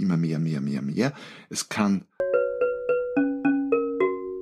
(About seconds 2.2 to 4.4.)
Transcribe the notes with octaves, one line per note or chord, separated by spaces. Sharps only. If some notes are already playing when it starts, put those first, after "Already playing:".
Already playing: F#4 C#5
B4
B4
B4
C#4
C#4
A#4
F#4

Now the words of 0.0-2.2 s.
immer mehr, mehr, mehr, mehr. Es kann